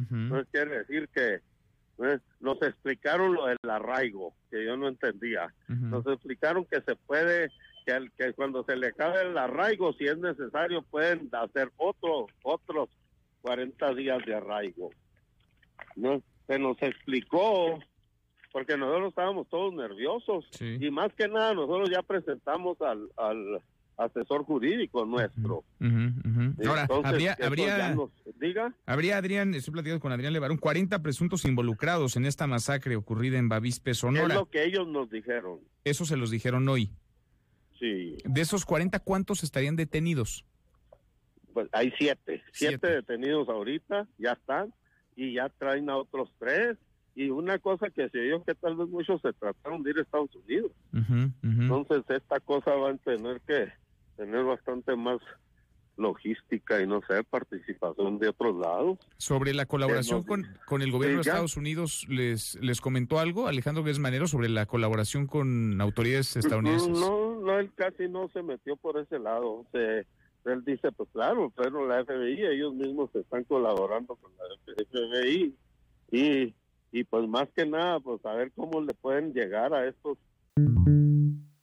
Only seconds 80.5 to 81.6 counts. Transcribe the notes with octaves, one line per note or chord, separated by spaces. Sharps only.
D3
A#2
F2
D3